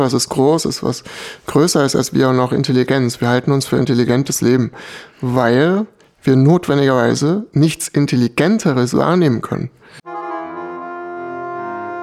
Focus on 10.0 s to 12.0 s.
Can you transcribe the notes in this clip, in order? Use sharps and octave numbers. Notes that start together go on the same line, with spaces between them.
E3 F4
G#4
F4
E4
F2
F4
F2 F4
C3
G#2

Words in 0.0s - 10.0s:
Was ist groß? Ist was größer ist als wir und auch Intelligenz. Wir halten uns für intelligentes Leben, weil wir notwendigerweise nichts Intelligenteres wahrnehmen können.